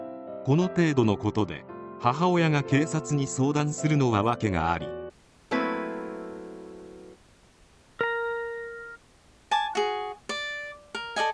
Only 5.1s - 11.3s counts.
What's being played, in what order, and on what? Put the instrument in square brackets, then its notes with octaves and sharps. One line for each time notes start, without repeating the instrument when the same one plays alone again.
[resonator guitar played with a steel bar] F#3 A3 A#3 C4 E4 B4
[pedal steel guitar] A#4 A#5
[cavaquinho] G#5 A5 D6
F#4 G#4
D5
A#4
A4 D5 D#5 G#5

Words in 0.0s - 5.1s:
この程度のことで母親が警察に相談するのは訳があり